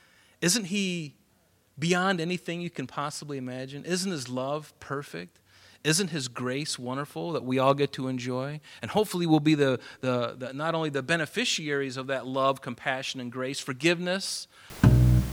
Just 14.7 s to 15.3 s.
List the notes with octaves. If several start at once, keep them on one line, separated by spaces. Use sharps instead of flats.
B1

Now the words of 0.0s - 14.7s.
Isn't he beyond anything you can possibly imagine? Isn't his love perfect? Isn't his grace wonderful that we all get to enjoy? And hopefully we'll be the, the, the, not only the beneficiaries of that love, compassion, and grace, forgiveness,